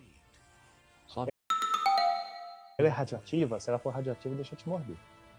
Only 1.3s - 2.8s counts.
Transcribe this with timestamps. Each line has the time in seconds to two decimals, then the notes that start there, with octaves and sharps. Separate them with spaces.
1.50 E6
1.62 E6
1.74 D#6
1.86 G5
1.98 F5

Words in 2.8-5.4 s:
Ela é radioativa? Se ela for radioativa, deixa eu te morder.